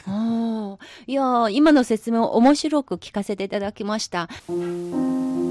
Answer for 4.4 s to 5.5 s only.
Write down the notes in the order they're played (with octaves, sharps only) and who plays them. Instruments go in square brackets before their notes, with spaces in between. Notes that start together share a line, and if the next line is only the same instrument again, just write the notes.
[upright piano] F3
C4 D#4
F3